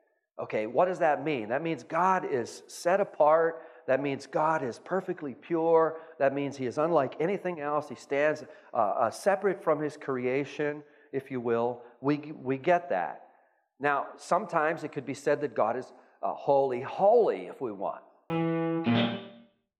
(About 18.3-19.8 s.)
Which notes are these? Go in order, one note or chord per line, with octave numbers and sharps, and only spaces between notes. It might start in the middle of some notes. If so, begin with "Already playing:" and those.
Already playing: E3
A#2
G3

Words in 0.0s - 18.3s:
okay, what does that mean? That means God is set apart. That means God is perfectly pure. That means He is unlike anything else. He stands uh, uh, separate from His creation, if you will. We, we get that. Now, sometimes it could be said that God is uh, holy, holy, if we want.